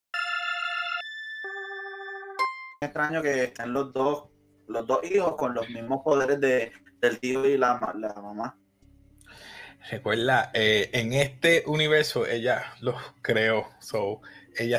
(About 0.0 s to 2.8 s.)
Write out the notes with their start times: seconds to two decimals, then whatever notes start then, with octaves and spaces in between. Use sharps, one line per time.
0.14 F5 E6 F6 A6
1.44 G4
2.39 C6